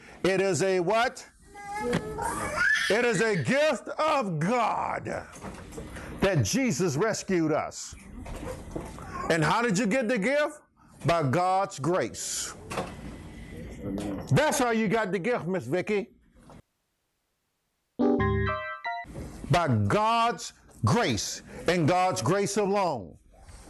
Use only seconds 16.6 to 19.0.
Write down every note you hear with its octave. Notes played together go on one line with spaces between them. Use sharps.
B3 D4 G4 G#4
D2 G#2 G4 C6 G#6 A#6
D#5 C6 D6 E6 G6 B6
F5 A#5 B6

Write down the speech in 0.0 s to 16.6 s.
it is a what? It is a gift of God that Jesus rescued us. And how did you get the gift? By God's grace. That's how you got the gift, Miss Vicky.